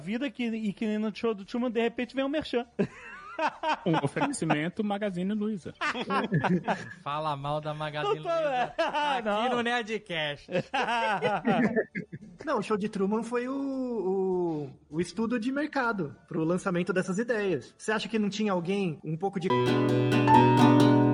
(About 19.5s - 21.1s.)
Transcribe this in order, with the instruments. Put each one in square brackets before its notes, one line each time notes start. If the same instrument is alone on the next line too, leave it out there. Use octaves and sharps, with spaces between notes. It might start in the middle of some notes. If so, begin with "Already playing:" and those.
Already playing: [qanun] B2 [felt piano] B5
[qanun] G#3 B3 D4
B2
G#3 B3 D4
[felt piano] A5
[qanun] B2 [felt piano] A#5
[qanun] G#3 B3 D4
G#3